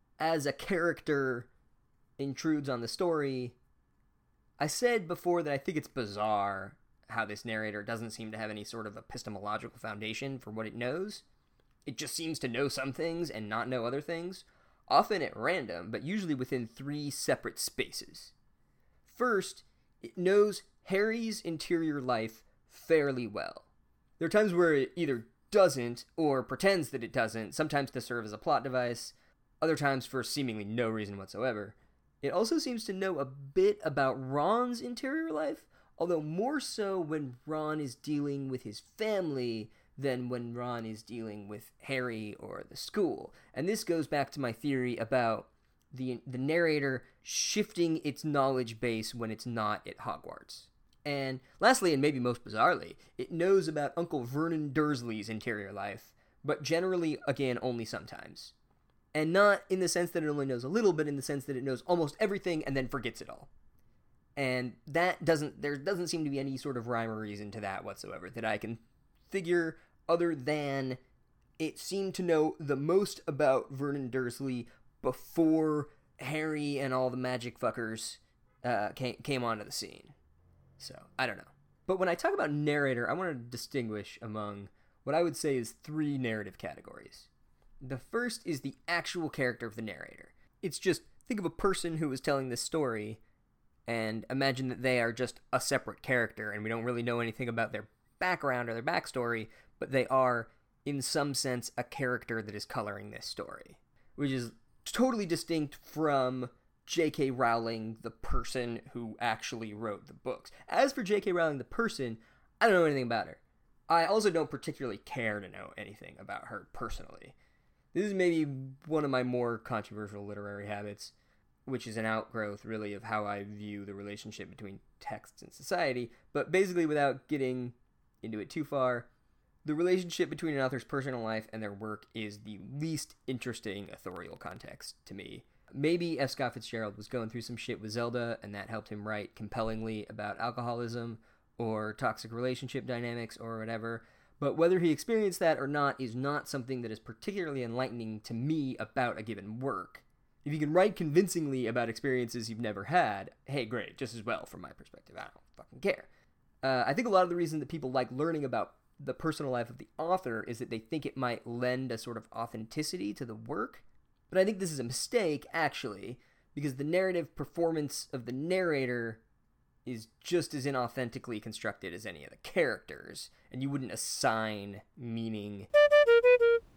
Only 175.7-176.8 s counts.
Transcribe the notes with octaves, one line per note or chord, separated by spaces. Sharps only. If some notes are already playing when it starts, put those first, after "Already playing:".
D5
D5
A#4
B4
A#4